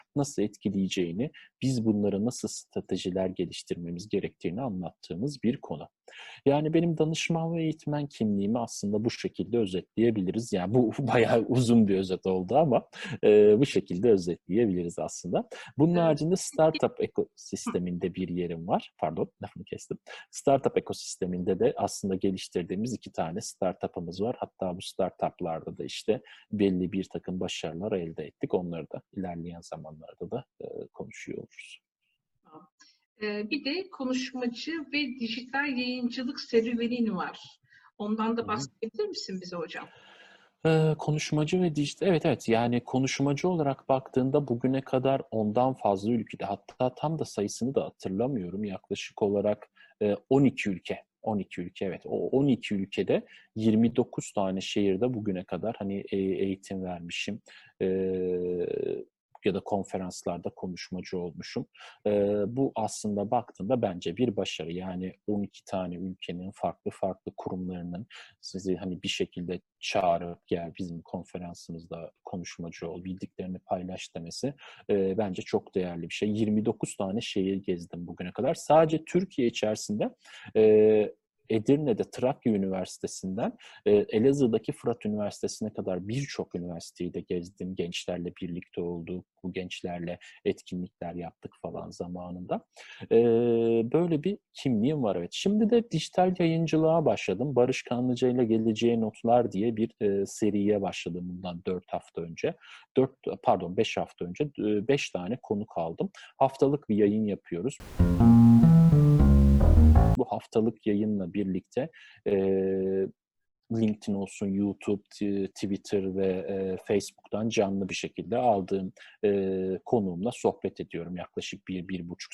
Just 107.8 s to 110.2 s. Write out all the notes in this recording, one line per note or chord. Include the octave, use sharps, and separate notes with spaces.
F2
A#2
E3
D3
C#2
D#1
D#2
A1